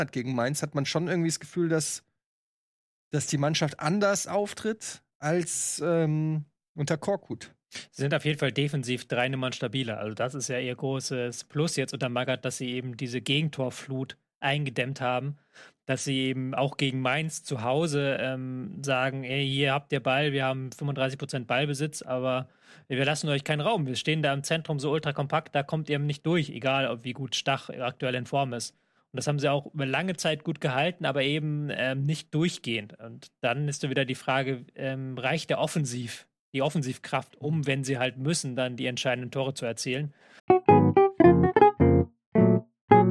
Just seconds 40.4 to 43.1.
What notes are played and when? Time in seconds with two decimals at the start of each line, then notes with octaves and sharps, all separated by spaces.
40.50 F#4
40.69 G#2 D#3 F#3 B3 G#4
40.97 G4
41.20 E4
41.24 F2 C#3 F3 A#3 F4
41.43 F#4
41.56 A4
41.61 G#4
41.80 F2 C#3 F3 A#3
42.35 A#2 F#3 A3
42.91 A#2 F#3 G#4